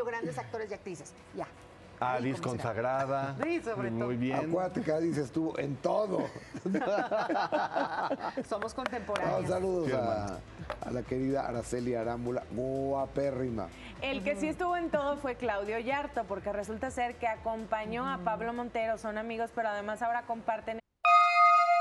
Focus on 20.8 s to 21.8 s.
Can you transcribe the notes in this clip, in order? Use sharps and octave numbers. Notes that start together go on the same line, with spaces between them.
F5 D#6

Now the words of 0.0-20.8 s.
grandes actores y actrices. Ya. Alice consagrada. Sí, sobre todo. Muy bien. Acuérdate que Alice estuvo en todo. Somos No, contemporáneos. saludos Sí, a, la querida Araceli Arámbula, guapérrima. El que sí estuvo en todo fue Claudio Yarto, porque resulta ser que acompañó a Pablo Montero, son amigos, pero además ahora comparten